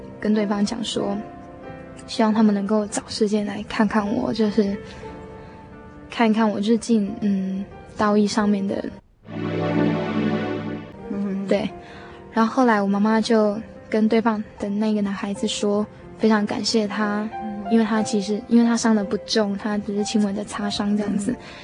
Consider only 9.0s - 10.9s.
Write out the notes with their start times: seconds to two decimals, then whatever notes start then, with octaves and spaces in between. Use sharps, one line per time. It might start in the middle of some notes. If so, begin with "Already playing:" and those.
9.21 G#2 E3 A3 D4 F#4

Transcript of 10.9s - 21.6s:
嗯对。然后后来我妈妈就。跟对方的那个男孩子说，非常感谢他，因为他其实因为他伤的不重，他只是轻微的擦伤这样子，